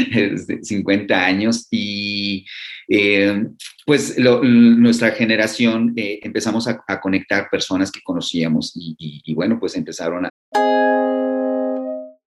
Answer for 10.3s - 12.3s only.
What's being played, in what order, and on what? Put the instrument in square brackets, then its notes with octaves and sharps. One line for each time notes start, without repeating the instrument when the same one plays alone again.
[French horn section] C4 D#5 [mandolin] G#4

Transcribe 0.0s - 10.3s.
50 años y eh, pues nuestra generación eh, empezamos a, conectar personas que conocíamos y, bueno, pues empezaron a,